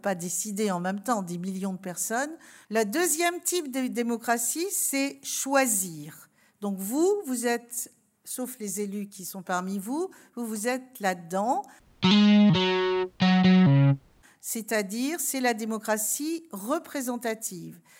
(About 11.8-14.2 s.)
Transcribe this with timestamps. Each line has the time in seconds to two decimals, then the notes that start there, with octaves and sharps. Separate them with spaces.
12.04 F#3
12.11 G#3
12.50 D#3
12.55 F#3
13.21 F#3
13.44 F#3
13.66 C#3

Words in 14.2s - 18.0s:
c'est-à-dire c'est la démocratie représentative.